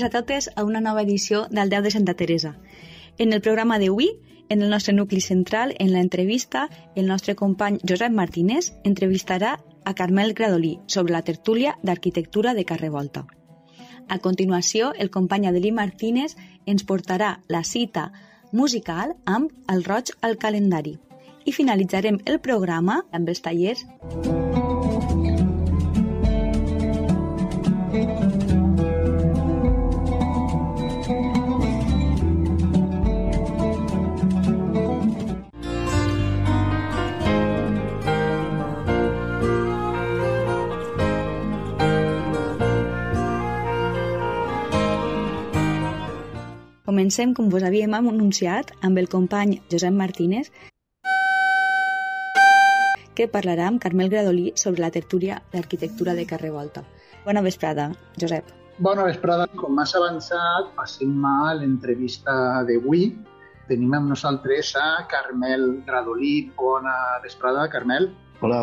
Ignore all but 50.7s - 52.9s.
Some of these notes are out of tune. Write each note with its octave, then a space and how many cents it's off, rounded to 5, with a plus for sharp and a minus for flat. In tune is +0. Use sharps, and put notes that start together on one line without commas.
G5 -45
G5 +0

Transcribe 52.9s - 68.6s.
que parlarà amb Carmel Gradolí sobre la tertúlia d'arquitectura de Carrer Volta. Bona vesprada, Josep. Bona vesprada. Com has avançat, passem a l'entrevista d'avui. Tenim amb nosaltres a Carmel Gradolí. Bona vesprada, Carmel. Hola,